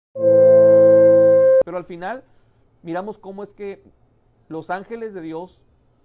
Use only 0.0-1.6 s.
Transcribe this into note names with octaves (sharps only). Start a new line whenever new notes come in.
A2 E3 C5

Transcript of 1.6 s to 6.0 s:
Pero al final miramos cómo es que los ángeles de Dios